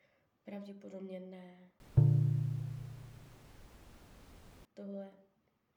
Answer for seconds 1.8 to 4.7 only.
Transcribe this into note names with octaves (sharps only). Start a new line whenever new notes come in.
A#2 D3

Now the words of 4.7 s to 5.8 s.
Tohle,